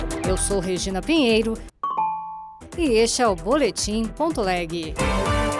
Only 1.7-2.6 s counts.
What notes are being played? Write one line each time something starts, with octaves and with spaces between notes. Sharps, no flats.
C#6
C6
A5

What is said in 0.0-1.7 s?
Eu sou Regina Pinheiro